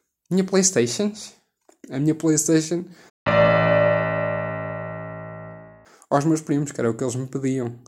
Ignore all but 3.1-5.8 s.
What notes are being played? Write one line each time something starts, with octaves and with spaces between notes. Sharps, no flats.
A1 D5